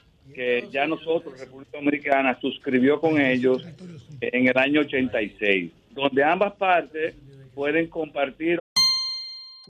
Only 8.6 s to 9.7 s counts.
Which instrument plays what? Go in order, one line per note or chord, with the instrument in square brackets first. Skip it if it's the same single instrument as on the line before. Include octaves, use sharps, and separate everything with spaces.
[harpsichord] C6